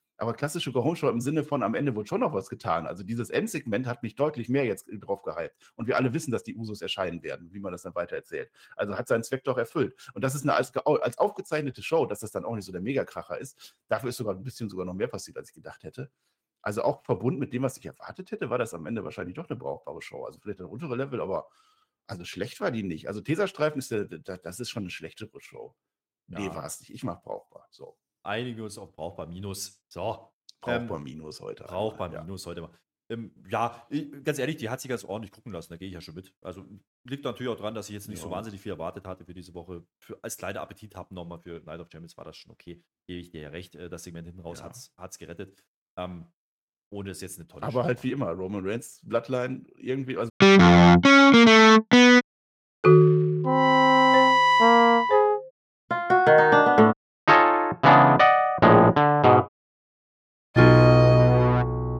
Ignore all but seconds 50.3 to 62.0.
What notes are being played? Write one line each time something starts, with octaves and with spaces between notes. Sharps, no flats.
G3
F2
C#4
A#3
A3
B3
D#3 F#4 A4
C4 B5
C5
A#3
G#4 C5
F4
F#4
D#3
D#4
D4
B3
A2
D#4 F4 A4 C#5 D#5 G#5
C#3 E3 G#3 B3 D4
D5 D#5 F#5
A#1 A2 G#3
D3
G#2 B2
B1 B2 F4 D#5 A6